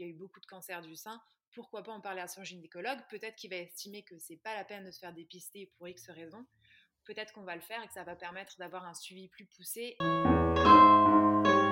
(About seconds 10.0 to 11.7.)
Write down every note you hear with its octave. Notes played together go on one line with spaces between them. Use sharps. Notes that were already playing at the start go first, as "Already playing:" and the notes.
Already playing: E3 C#5
E2
C#5
G#2 C5 E5
G#2
G3 C#5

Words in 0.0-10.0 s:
il y a eu beaucoup de cancers du sein, pourquoi pas en parler à son gynécologue? Peut-être qu'il va estimer que c'est pas la peine de se faire dépister pour X raisons, peut-être qu'on va le faire et que ça va permettre d'avoir un suivi plus poussé